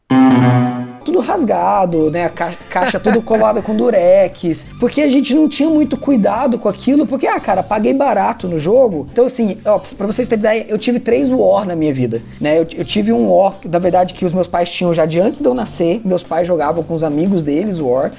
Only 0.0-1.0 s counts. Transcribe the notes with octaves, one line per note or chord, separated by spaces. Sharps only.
C3
B2
B2